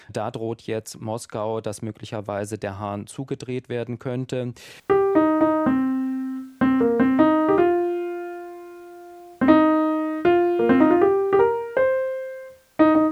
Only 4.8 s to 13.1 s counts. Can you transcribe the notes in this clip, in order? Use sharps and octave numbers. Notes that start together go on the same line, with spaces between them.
G4
D#4
D#4
C4
C4
A#3
C4
D#4
G4
F4
C4
D#4
F4
A#3
C4
D#4
F4
G4
G4
A#4
C5
D#4
D#4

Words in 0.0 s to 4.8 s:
Da droht jetzt Moskau, dass möglicherweise der Hahn zugedreht werden könnte.